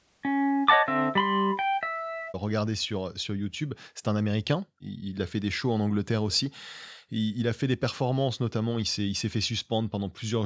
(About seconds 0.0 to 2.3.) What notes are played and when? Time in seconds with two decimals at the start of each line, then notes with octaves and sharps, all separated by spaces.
0.25 C#4
0.68 C#5 D#5 F#5 A5 D6
0.88 D3 C4 E5
1.15 G3 B5 C6
1.59 G5
1.83 E5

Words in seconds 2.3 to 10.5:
Regardez sur, sur YouTube. C'est un Américain. Il, il a fait des shows en Angleterre aussi. Il, il a fait des performances, notamment, il s'est, il s'est fait suspendre pendant plusieurs